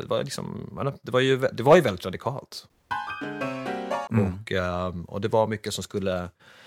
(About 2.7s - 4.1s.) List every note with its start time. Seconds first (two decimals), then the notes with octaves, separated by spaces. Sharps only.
2.91 G#5 A5 B5 C6 F#6 G6
3.07 D6 D#6 G6 D#7
3.21 D3 G#3
3.41 C3 C4 C#5 E5 D#7
3.66 G3 A#3 C4 F#4 G4
3.91 C#5 D5 F5 G#5 A#5 C#6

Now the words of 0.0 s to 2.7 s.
Det var, liksom, det var, ju, det var ju väldigt radikalt.